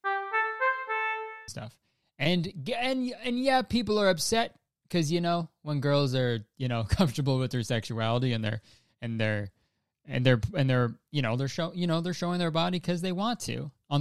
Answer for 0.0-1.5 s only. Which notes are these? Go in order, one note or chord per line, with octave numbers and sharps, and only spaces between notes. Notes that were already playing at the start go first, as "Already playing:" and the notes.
G4
A4
C5
A4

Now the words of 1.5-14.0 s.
stuff. And and and yeah, people are upset because you know when girls are you know comfortable with their sexuality and they're and they're and they're and they're you know they're show you know they're showing their body because they want to on